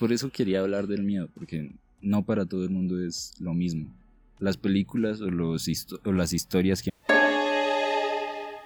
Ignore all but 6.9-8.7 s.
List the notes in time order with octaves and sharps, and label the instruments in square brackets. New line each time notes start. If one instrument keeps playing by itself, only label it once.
[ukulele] D4 C#5 [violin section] G#4 D#5 A5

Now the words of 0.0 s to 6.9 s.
por eso quería hablar del miedo, porque no para todo el mundo es lo mismo. Las películas o, los o las historias que